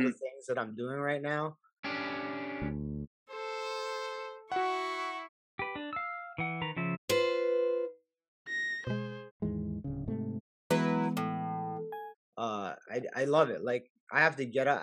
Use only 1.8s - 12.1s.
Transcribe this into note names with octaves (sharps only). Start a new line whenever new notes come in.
C#4 D4 G4
D2
A4 C5
E4 F#4 F#5 C#6
G4 B4
D4
F5 E6
E3 F#5
D#3 B4 A#5
C#3 F3 E5
F4 B4 C5
A#6
B2 G#3 G#4 C5
D#2 G#2 E3 G#3
D1 C#3
G#2 C3 A3
E3 F#3 G#3 B3 E4 B4
A2
G#5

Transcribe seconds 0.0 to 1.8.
the things that I'm doing right now.